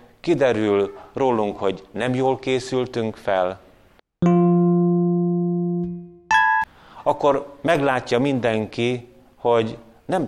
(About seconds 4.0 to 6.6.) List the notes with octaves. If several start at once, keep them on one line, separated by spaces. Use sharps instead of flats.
F3 F4
A5 B5 G#6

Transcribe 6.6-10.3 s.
akkor meglátja mindenki, hogy nem